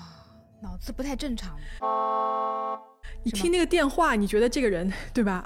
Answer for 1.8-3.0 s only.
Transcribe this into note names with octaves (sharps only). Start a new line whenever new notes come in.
A3 C4